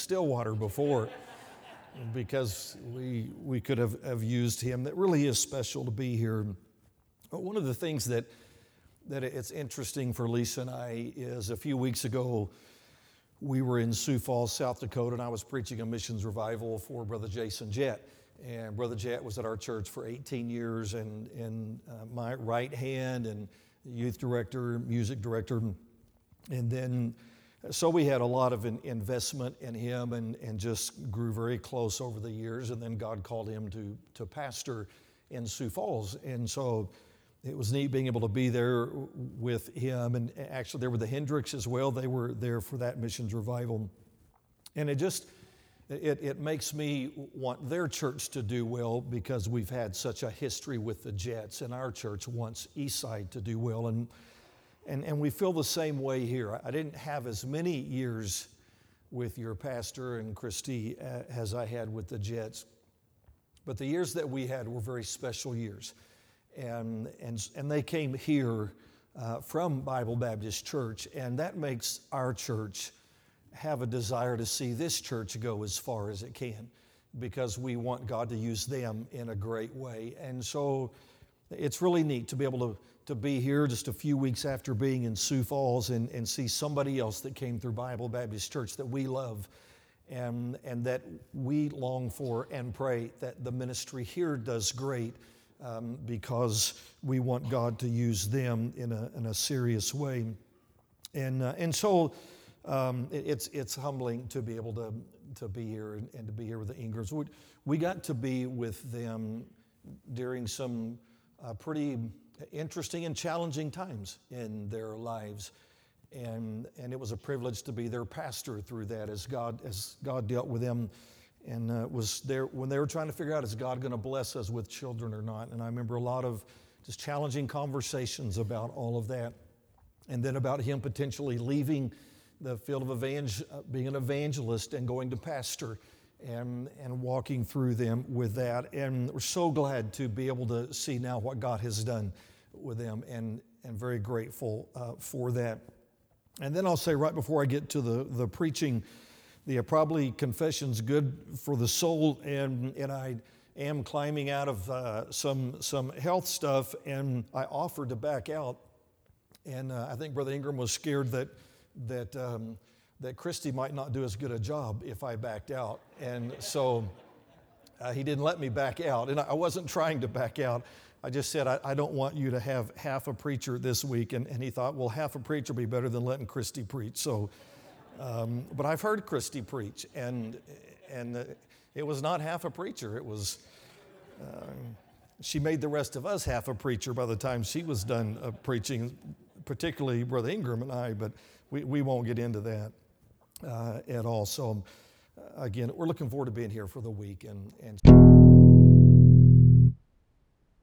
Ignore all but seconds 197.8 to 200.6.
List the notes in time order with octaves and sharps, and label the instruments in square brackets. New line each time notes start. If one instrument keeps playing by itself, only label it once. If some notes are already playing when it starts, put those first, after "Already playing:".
[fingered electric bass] E1 E2 B2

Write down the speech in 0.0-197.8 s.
Stillwater before because we, we could have, have used him. That really is special to be here. One of the things that that it's interesting for Lisa and I is a few weeks ago, we were in Sioux Falls, South Dakota, and I was preaching a missions revival for Brother Jason Jett. And Brother Jett was at our church for 18 years and, and uh, my right hand and youth director, music director. And then, so we had a lot of investment in him and, and just grew very close over the years. And then God called him to, to pastor in Sioux Falls. And so it was neat being able to be there with him. And actually, there were the Hendricks as well. They were there for that missions revival. And it just, it, it makes me want their church to do well because we've had such a history with the Jetts, and our church wants Eastside to do well. And, and, and we feel the same way here. I didn't have as many years with your pastor and Christy uh, as I had with the Jetts, but the years that we had were very special years and, and, and they came here uh, from Bible Baptist Church, and that makes our church have a desire to see this church go as far as it can because we want God to use them in a great way. And so it's really neat to be able to, to be here just a few weeks after being in Sioux Falls and, and see somebody else that came through Bible Baptist Church that we love and, and that we long for and pray that the ministry here does great um, because we want God to use them in a, in a serious way. And, uh, and so um, it, it's, it's humbling to be able to, to be here and, and to be here with the Ingrams. We, we got to be with them during some uh, pretty interesting and challenging times in their lives. And, and it was a privilege to be their pastor through that as God, as God dealt with them and uh, was there when they were trying to figure out is God going to bless us with children or not. And I remember a lot of just challenging conversations about all of that, and then about him potentially leaving the field of evangel- uh, being an evangelist and going to pastor. And, and walking through them with that. And we're so glad to be able to see now what God has done with them and, and very grateful uh, for that. And then I'll say right before I get to the, the preaching, the probably confession's good for the soul, and, and I am climbing out of uh, some, some health stuff, and I offered to back out. And uh, I think Brother Ingram was scared that, that, um, that Christy might not do as good a job if I backed out. And so uh, he didn't let me back out. And I wasn't trying to back out. I just said, I, I, don't want you to have half a preacher this week. And, and he thought, well, half a preacher will be better than letting Christy preach. So um, but I've heard Christy preach, and, and uh, it was not half a preacher. It was, uh, she made the rest of us half a preacher by the time she was done uh, preaching, particularly Brother Ingram and I, but we, we won't get into that uh, at all. So, uh, again, we're looking forward to being here for the week. And, and